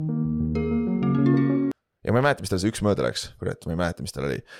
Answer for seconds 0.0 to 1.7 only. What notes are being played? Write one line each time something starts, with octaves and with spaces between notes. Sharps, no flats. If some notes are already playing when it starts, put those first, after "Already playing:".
Already playing: D#3
A#3
D#2
D#2
A#3 G#4
A#3
F#3
C#3 A#3
C#3 C#4
F4
A#3 F#4
C#4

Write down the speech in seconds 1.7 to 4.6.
ja ma ei mäleta, mis tal see üks mööda läks, kurat, ma ei mäleta, mis tal oli,